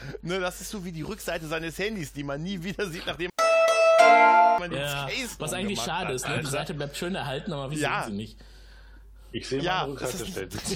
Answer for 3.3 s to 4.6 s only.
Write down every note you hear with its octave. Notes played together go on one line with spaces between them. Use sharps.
E5
E5
A#3 D4 F4 F5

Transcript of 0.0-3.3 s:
Ne, das ist so wie die Rückseite seines Handys, die man nie wieder sieht, nachdem